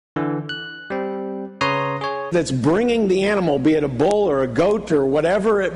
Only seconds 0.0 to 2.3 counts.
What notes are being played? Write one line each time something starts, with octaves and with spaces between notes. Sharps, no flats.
D3 E3
F#6
G3 C4
C#3 B4 C#5 A#5 C6 D#6
G#4 C#5